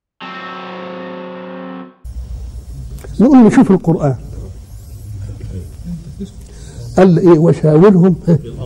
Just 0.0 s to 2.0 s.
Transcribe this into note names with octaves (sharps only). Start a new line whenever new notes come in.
F#3 C4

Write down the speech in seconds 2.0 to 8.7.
نقول نشوف القرآن. قال إيه؟ وشاورهم.